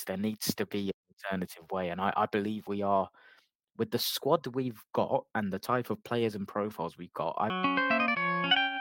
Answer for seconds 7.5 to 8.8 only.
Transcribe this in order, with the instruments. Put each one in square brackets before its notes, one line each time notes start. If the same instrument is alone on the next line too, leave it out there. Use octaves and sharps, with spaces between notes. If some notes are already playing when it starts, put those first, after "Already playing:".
Already playing: [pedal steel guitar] F#3
C#4
C5
A#3 E5
D#5
D5
F3 C#5
C#4
F#5
G5